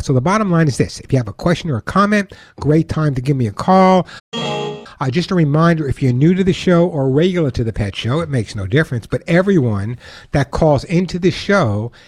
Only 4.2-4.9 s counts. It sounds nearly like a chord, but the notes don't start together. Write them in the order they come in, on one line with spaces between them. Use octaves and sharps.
A#3 F3 D3 G#3